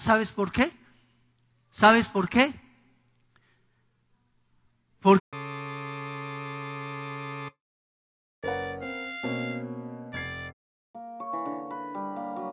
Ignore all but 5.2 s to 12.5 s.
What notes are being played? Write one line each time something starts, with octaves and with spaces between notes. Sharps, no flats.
C#3 A4 C6 D6 D#6
F#1 A#4 B4 C#5 D5 F#5
C4 F5
B2 A#3 C4 C#4
F1 D5 G#6 C7
A#3
C#5
E3
D3
B4
G3
A#3
F#3